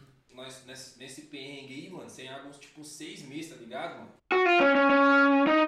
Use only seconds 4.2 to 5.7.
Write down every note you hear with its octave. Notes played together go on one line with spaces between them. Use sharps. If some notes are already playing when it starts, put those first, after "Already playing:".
F#4
F4
C#4
C#4
C#4
D#4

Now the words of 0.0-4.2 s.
nós nesse, nesse perrengue aí, mano, sem água uns, tipo, seis meses, tá ligado, mano?